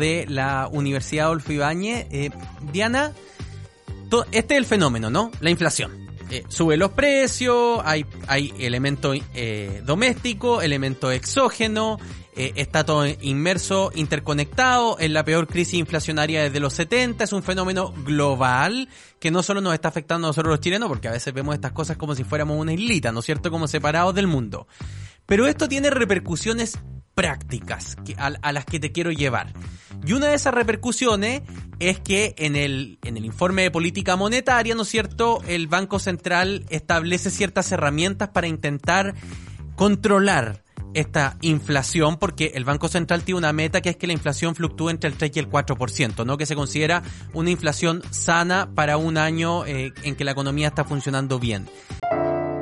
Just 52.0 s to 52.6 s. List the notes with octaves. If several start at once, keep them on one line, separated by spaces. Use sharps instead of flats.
F5
F2 D3 F3 E5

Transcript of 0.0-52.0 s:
de la Universidad Adolfo Ibáñez. Eh, Diana, este es el fenómeno, ¿no? La inflación eh, sube los precios, hay, hay elemento eh, doméstico, elemento exógeno, eh, está todo inmerso, interconectado, en la peor crisis inflacionaria desde los 70, es un fenómeno global que no solo nos está afectando a nosotros los chilenos, porque a veces vemos estas cosas como si fuéramos una islita, ¿no es cierto? Como separados del mundo. Pero esto tiene repercusiones prácticas que, a, las que te quiero llevar. Y una de esas repercusiones es que en el, en el informe de política monetaria, ¿no es cierto?, el Banco Central establece ciertas herramientas para intentar controlar esta inflación porque el Banco Central tiene una meta que es que la inflación fluctúe entre el 3 y el 4%, ¿no? Que se considera una inflación sana para un año eh, en que la economía está funcionando bien.